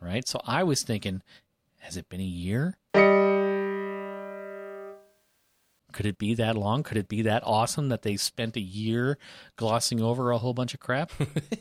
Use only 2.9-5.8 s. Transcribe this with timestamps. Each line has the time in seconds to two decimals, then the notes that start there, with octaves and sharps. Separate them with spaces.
2.94 G3 D#5 C#7